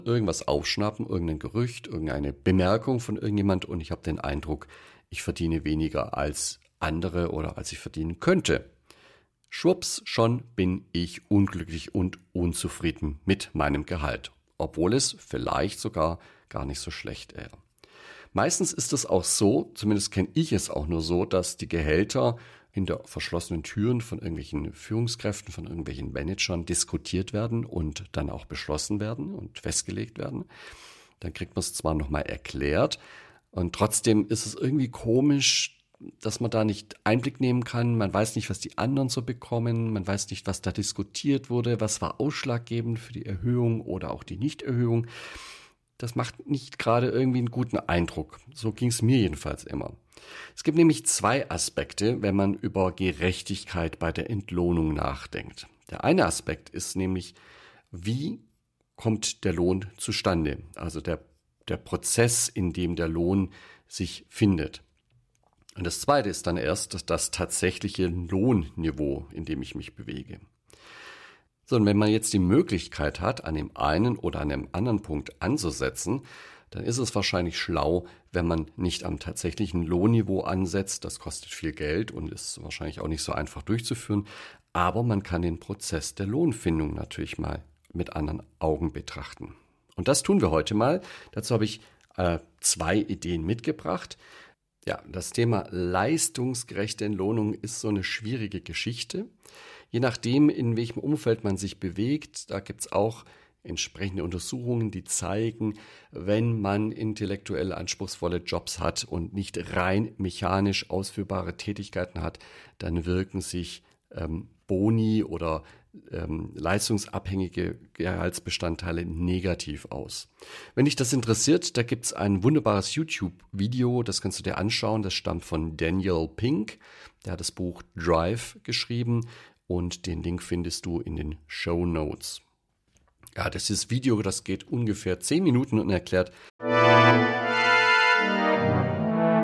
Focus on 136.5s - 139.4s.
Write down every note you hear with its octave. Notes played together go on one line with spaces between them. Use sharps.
A#2 B3 E4 A4 B4 D5
A4 B4 F5
G3 A#3 D#4
G2 B2 D#3 F#3 G3
E3 A3